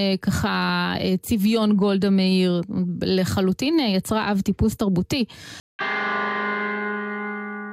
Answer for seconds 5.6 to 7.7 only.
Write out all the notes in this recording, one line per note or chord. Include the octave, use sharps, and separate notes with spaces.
G#3 G4